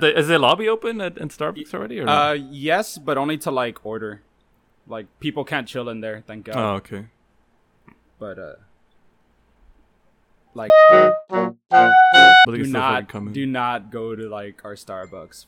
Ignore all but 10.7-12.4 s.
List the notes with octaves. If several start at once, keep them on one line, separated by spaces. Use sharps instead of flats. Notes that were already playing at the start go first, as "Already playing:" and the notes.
Already playing: D#5
G#2 D#3 F#3
A#2 F#3
A#2 F3 F#5
F#2 C#3 F3 F#5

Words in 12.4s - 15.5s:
But do can still fucking not do not go to like our Starbucks